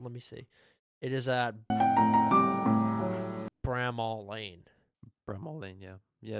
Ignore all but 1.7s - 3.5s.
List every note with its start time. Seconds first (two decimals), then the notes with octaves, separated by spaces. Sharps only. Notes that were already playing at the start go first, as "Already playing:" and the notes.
Already playing: A2 F#5
1.80 G5
1.97 A2 A#5
2.14 A#5
2.31 G3 D6
2.66 A2
3.00 F#3